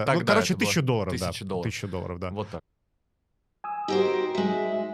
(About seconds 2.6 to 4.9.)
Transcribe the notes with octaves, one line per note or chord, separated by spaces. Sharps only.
G#5 D#6 E6
D#4 F#4 G4 A#4 C5
G#3 E5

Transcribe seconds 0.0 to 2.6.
Ну, Тогда короче, это было тысячу долларов, да. долларов. Тысячу долларов, да. Вот так.